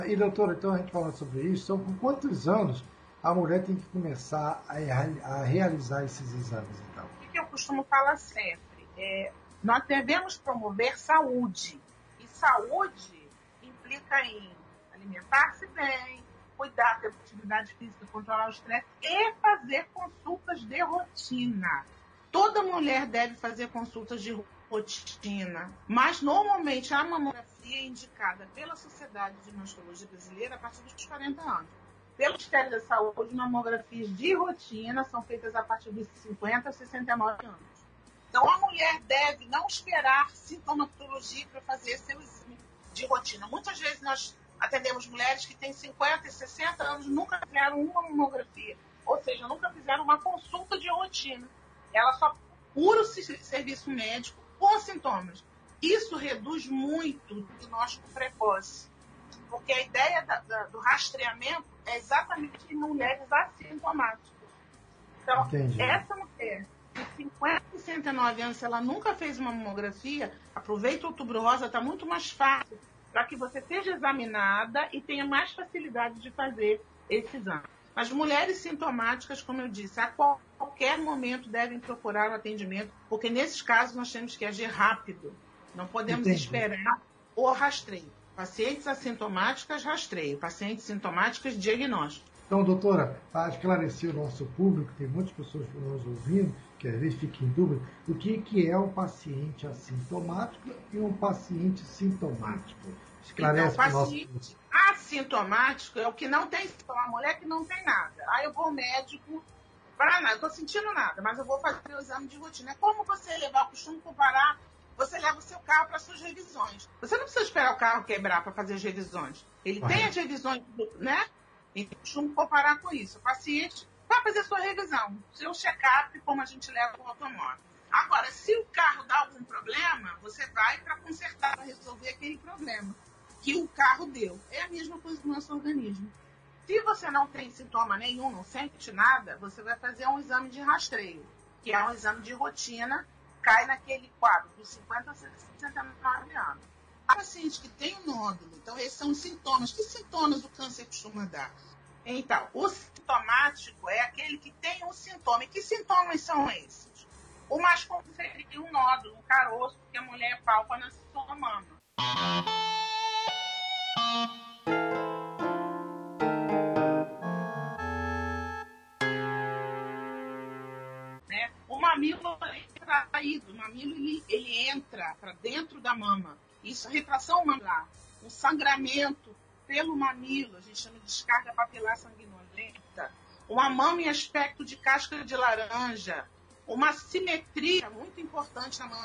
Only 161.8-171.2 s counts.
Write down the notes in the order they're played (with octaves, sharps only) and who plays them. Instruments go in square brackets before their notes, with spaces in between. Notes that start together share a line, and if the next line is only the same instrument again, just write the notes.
[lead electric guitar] B2
F2
A4
F#5
A#3
[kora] E3 A4 F5
E4 C5
F3 D4 E4 F4
D#3 A3 A#4 E5
D#3 G#3
C3 D#3 D#4
[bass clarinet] F3 [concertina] A3 A#3 G#5
[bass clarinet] D3
[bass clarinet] E2 [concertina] A4 G#5 A5
[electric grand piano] C3 [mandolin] G#4